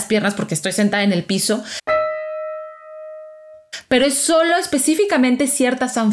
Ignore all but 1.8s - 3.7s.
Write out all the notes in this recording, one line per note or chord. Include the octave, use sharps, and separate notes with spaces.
D#5 E6 B6